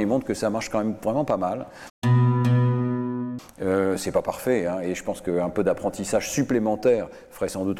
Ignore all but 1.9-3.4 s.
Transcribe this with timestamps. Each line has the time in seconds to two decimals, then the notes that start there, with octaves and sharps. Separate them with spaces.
2.03 B2
2.45 B2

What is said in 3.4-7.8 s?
Euh, c'est pas parfait, hein, et je pense qu'un peu d'apprentissage supplémentaire ferait sans doute